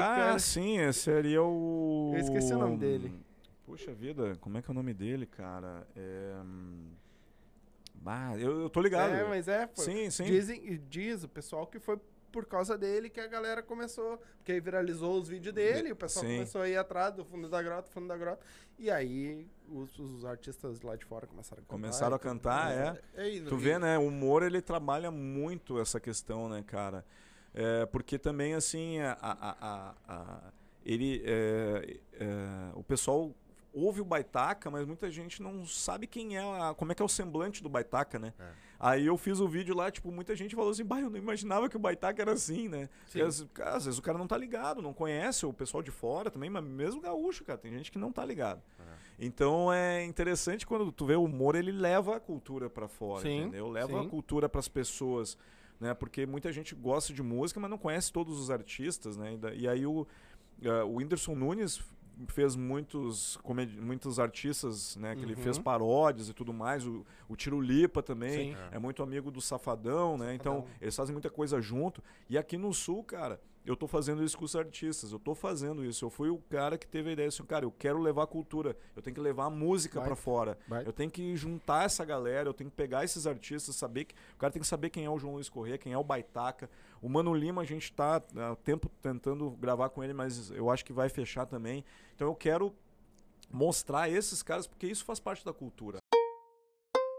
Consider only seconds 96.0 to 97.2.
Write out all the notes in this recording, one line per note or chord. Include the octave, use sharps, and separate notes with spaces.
A#4
C5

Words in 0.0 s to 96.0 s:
ah, cara, sim, esse seria o. Eu esqueci o nome dele. Puxa vida, como é que é o nome dele, cara? É. hum, Bah, eu, eu tô ligado. é, mas é, foi, Sim, sim. Dizem, diz o pessoal que foi por causa dele que a galera começou, porque aí viralizou os vídeos dele, o pessoal Sim. começou a ir atrás do fundo da grota, fundo da grota, e aí os, os artistas lá de fora começaram a cantar. Começaram a cantar, é. É, no- Tu vê, né? O humor ele trabalha muito essa questão, né, cara? É, porque também, assim, a, a- a- a- ele. é, é, o pessoal ouve o Baitaca, mas muita gente não sabe quem é, a- como é que é o semblante do Baitaca, né? É. Aí eu fiz o vídeo lá, tipo, muita gente falou assim, bah, eu não imaginava que o Baitaca era assim, né? Às, cara, às vezes o cara não tá ligado, não conhece o pessoal de fora também, mas mesmo gaúcho, cara, tem gente que não tá ligado. Então é interessante quando tu vê o humor, ele leva a cultura pra fora, Sim, entendeu? Leva sim. a cultura pras pessoas, né? Porque muita gente gosta de música, mas não conhece todos os artistas, né? E, aí o, eh, o Whindersson Nunes fez muitos, muitos artistas, né? Que ele Uhum. fez paródias e tudo mais. O, o Tiro Lipa também Sim. é muito amigo do Safadão, né? Então Safadão. eles fazem muita coisa junto. E aqui no Sul, cara, eu tô fazendo isso com os artistas, eu tô fazendo isso. Eu fui o cara que teve a ideia assim, cara, eu quero levar a cultura, eu tenho que levar a música para fora. Vai. Eu tenho que juntar essa galera, eu tenho que pegar esses artistas, saber que o cara tem que saber quem é o João Luiz Corrêa, quem é o Baitaca. O Mano Lima a gente tá há tempo tentando gravar com ele, mas eu acho que vai fechar também. Então eu quero mostrar esses caras, porque isso faz parte da cultura.